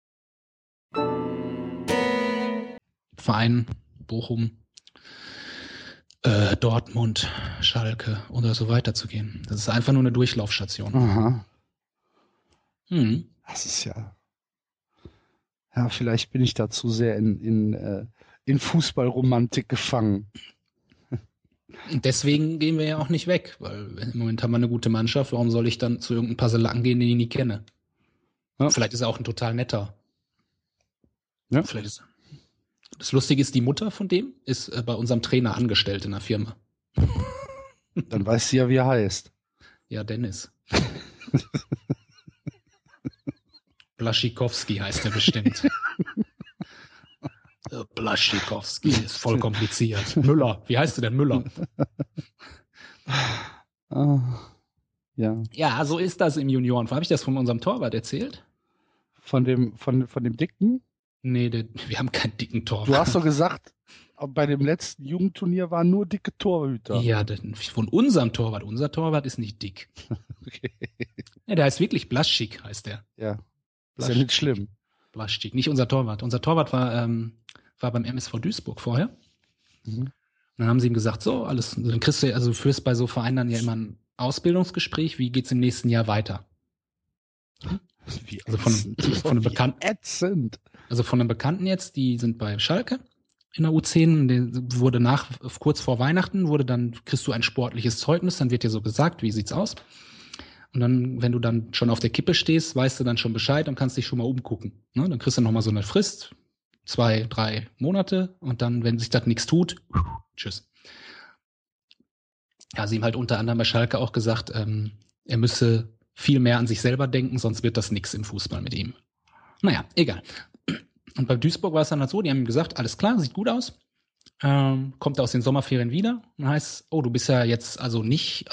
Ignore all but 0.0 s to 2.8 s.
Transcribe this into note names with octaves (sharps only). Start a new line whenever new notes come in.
F2 B2 D4 A4 E6
A3 B3 A#4 C#5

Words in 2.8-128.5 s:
Vereinen Bochum, äh, Dortmund, Schalke oder so weiter zu gehen. Das ist einfach nur eine Durchlaufstation. Aha. Hm. Das ist ja. Ja, vielleicht bin ich da zu sehr in, in, äh, in Fußballromantik gefangen. Und deswegen gehen wir ja auch nicht weg, weil im Moment haben wir eine gute Mannschaft. Warum soll ich dann zu irgendeinem Paselacken gehen, den ich nie kenne? Ja. Vielleicht ist er auch ein total netter. Ja. Vielleicht ist das Lustige ist, die Mutter von dem ist äh, bei unserem Trainer angestellt in der Firma. Dann weiß sie ja, wie er heißt. Ja, Dennis. Blaschikowski heißt er bestimmt. Äh, Blaschikowski ist voll kompliziert. Müller, wie heißt du denn Müller? Ah, ja. Ja, so ist das im Junioren. Habe ich das von unserem Torwart erzählt? Von dem, von, von dem Dicken? Nee, der, wir haben keinen dicken Torwart. Du hast doch gesagt, bei dem letzten Jugendturnier waren nur dicke Torhüter. Ja, denn von unserem Torwart. Unser Torwart ist nicht dick. Okay. Ja, der heißt wirklich Blaschik, heißt der. Ja. Ist ja Blaschik. nicht schlimm. Blaschik, nicht unser Torwart. Unser Torwart war, ähm, war beim MSV Duisburg vorher. Mhm. Und dann haben sie ihm gesagt, so, alles, dann kriegst du, also du führst bei so Vereinen dann ja immer ein Ausbildungsgespräch, wie geht's im nächsten Jahr weiter? Wie Also von- von einem Bekannten- Ätzend. Also von einem Bekannten jetzt, die sind bei Schalke in der U10, der wurde nach, kurz vor Weihnachten, wurde dann, kriegst du ein sportliches Zeugnis, dann wird dir so gesagt, wie sieht's aus? Und dann, wenn du dann schon auf der Kippe stehst, weißt du dann schon Bescheid und kannst dich schon mal umgucken. Ne? Dann kriegst du noch mal so eine Frist, zwei, drei Monate und dann, wenn sich das nichts tut, tschüss. Ja, sie ihm halt unter anderem bei Schalke auch gesagt, ähm, er müsse viel mehr an sich selber denken, sonst wird das nix im Fußball mit ihm. Naja, egal. Und bei Duisburg war es dann halt so, die haben ihm gesagt, alles klar, sieht gut aus. Ähm, kommt aus den Sommerferien wieder und heißt, oh, du bist ja jetzt also nicht,